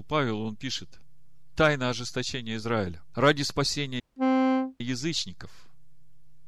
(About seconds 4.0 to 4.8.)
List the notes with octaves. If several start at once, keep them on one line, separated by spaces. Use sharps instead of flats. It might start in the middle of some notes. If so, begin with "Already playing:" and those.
C4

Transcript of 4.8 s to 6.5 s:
язычников.